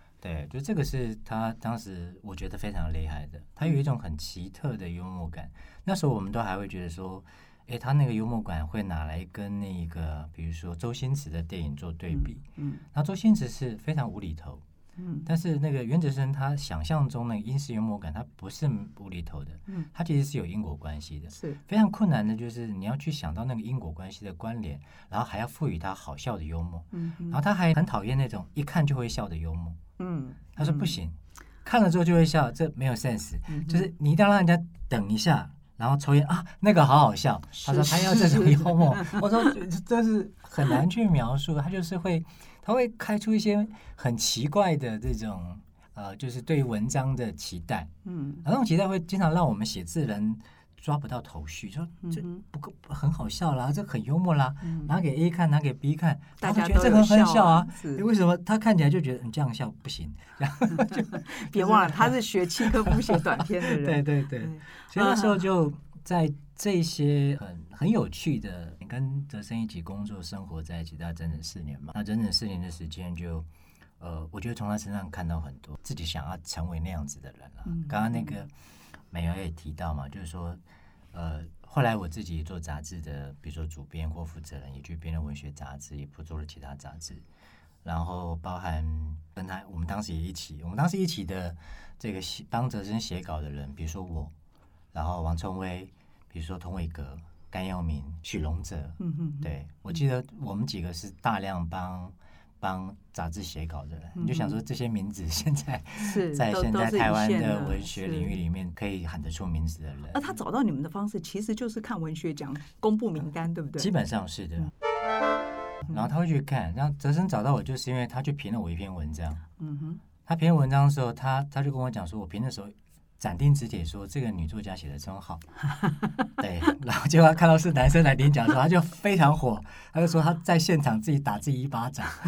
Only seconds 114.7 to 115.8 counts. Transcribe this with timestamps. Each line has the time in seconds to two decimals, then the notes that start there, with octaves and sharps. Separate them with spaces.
114.82 A4 A#4 D5
114.95 D5 F5
115.02 A3
115.07 E5 G5
115.20 D4 C5 E5
115.38 F4
115.57 A4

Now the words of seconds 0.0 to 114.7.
对，就这个是他当时我觉得非常厉害的，他有一种很奇特的幽默感。那时候我们都还会觉得说，诶，他那个幽默感会拿来跟那个，比如说周星驰的电影做对比。嗯，那周星驰是非常无厘头。嗯，但是那个原则生他想象中那个英式幽默感，他不是无厘头的，嗯，他其实是有因果关系的，是。非常困难的，就是你要去想到那个因果关系的关联，然后还要赋予他好笑的幽默，嗯，然后他还很讨厌那种一看就会笑的幽默，嗯，他说不行，看了之后就会笑，这没有 sense，就是你一定要让人家等一下，然后抽烟啊，那个好好笑，他说他要这种幽默， 我说这是很难去描述，他就是会。他会开出一些很奇怪的这种呃，就是对于文章的期待，嗯，那种期待会经常让我们写字人抓不到头绪，说这不够很好笑啦，这很幽默啦，拿给 A 看，拿给 B 看，大家觉得这个很笑啊，为什么？他看起来就觉得你这样笑不行？然后就别忘了他是学契诃夫写短篇的人， 对对对，所以那时候就在这些很很有趣的。你跟哲生一起工作生活在一起，大概整整四年嘛。那整整四年的时间就，就呃，我觉得从他身上看到很多自己想要成为那样子的人了。刚刚、嗯、那个美瑶也提到嘛，就是说，呃，后来我自己做杂志的，比如说主编或负责人，也去编了文学杂志，也不做了其他杂志。然后包含跟他，我们当时也一起，我们当时一起的这个写帮哲生写稿的人，比如说我，然后王聪威，比如说童伟格、甘耀明、许龙哲，嗯哼，对，我记得我们几个是大量帮。帮杂志写稿的人，你就想说这些名字 现在是在现在台湾的文学领域里面可以喊得出名字的人。那他找到你们的方式其实就是看文学奖公布名单，对不对？基本上是的。